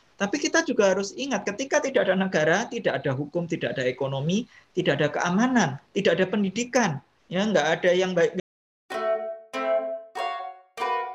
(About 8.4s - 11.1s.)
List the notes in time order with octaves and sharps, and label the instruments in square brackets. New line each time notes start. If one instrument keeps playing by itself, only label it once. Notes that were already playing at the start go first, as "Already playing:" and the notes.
[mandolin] A3 C#4 F#4
A3 C4 E4
F#4 A#4 C#5 F5
A#3 D#4 F#4 B4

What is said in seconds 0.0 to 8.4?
Tapi kita juga harus ingat ketika tidak ada negara, tidak ada hukum, tidak ada ekonomi, tidak ada keamanan, tidak ada pendidikan, ya nggak ada yang